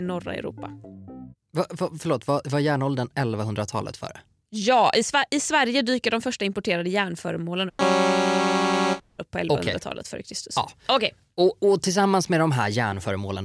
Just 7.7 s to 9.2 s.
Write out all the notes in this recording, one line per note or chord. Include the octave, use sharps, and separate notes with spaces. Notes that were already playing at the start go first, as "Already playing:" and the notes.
F#3 G3 C#4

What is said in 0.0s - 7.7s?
norra Europa. va, va, förlåt, var, järnåldern 1100-talet före? Ja, i, Sver- i Sverige dyker de första importerade järnföremålen